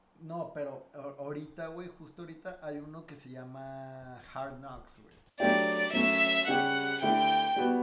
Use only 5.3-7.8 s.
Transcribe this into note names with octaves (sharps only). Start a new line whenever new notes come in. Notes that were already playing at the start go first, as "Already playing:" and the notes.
F#3 A3 D4 G4 D5
F#3 A3 C#4 E5
C#3 G3 C#4 G4 F#5
D3 A3 E4 G4 G5
G3 B3 F#4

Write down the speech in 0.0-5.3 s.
No, pero ahorita, güey, justo ahorita hay uno que se llama Hard Knocks, güey.